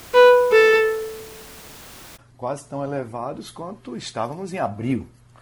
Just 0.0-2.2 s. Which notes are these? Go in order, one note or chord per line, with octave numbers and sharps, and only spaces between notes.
B4
A4